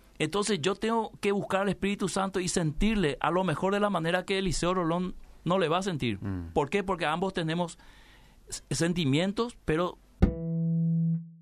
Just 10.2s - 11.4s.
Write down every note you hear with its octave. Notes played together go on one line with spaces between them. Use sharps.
E3